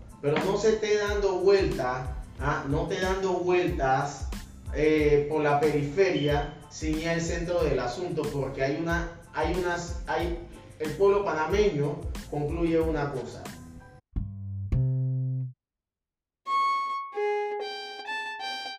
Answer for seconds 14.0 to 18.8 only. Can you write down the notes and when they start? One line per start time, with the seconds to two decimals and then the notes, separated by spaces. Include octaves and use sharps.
14.16 G2
14.72 C3
16.47 C#6
17.14 G#4
17.62 G5
18.07 A5
18.41 G5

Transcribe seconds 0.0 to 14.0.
Pero no se esté dando vueltas, ¿ah? no esté dando vueltas eh, por la periferia sin ir al centro del asunto, porque hay una, hay unas, hay, el pueblo panameño concluye una cosa.